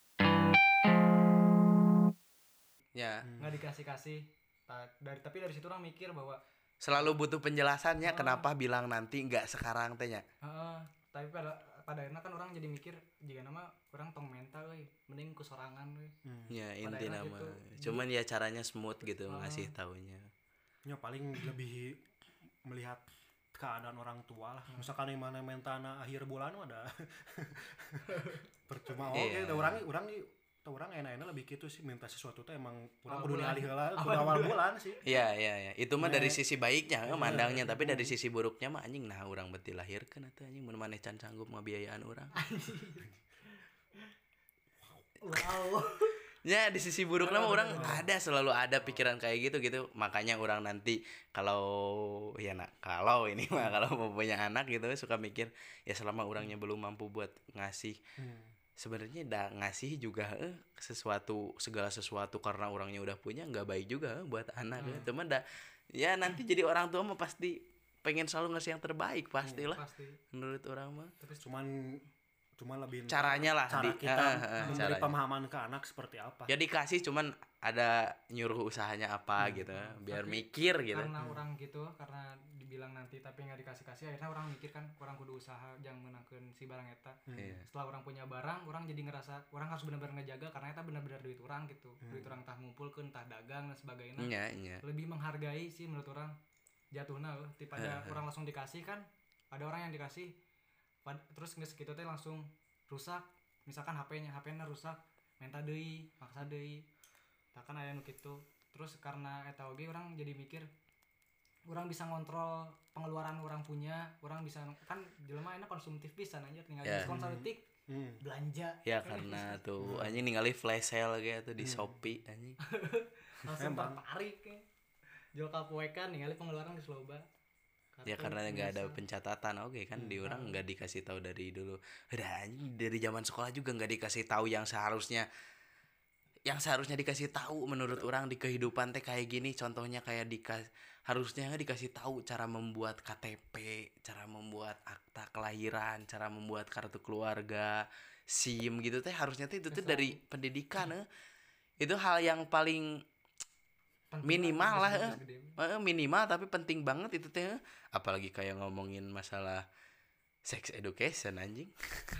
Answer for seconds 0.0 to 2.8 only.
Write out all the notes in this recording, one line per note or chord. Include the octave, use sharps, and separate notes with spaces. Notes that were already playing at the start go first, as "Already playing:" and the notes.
G2 E3
G5
F3 G#3